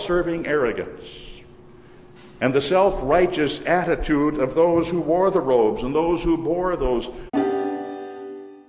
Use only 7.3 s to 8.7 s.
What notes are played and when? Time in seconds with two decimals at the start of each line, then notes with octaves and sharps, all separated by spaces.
7.33 B3 D4 G4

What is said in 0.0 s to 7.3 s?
serving arrogance and the self righteous attitude of those who wore the robes and those who bore those